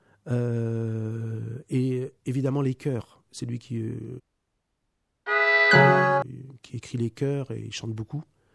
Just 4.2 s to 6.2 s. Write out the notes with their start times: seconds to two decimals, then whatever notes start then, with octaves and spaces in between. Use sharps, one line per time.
5.28 G#4 B4 E5
5.71 C#3 F#3 C#4 C#5 F#6